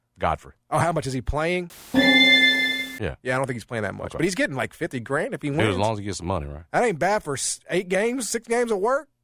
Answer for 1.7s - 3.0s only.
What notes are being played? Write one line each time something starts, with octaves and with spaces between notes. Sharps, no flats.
C4 C#4 A6 C7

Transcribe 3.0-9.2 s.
Yeah. yeah. I don't think he's playing that much, Okay. but he's getting like fifty grand if he Dude, wins. as long as he gets some money, right? that ain't bad for eight games, six games of work.